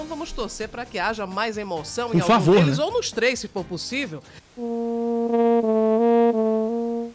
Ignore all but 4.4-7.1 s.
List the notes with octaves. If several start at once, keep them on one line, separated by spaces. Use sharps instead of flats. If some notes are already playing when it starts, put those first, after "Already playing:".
A#3
A#3
A3
A#3
A3
A#3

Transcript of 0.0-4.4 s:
Vamos torcer para que haja mais emoção Por em favor, deles, né? ou nos três, se for possível.